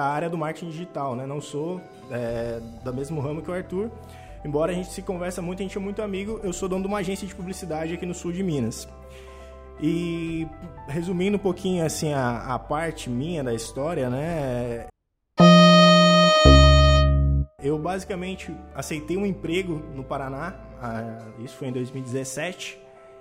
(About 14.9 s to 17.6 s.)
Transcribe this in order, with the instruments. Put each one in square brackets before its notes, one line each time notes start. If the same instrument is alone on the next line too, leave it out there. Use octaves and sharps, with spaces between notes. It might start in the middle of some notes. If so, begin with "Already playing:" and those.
[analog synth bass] F3 [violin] D#5
[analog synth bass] C#2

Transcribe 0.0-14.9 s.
área do marketing digital, né? Não sou é, do mesmo ramo que o Arthur. Embora a gente se conversa muito, a gente é muito amigo, eu sou dono de uma agência de publicidade aqui no sul de Minas. E resumindo um pouquinho assim a, a, parte minha da história, né?